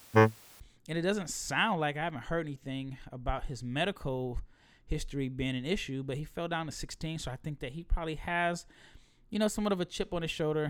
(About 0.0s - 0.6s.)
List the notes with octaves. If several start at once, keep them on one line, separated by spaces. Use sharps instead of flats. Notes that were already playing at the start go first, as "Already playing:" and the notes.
A2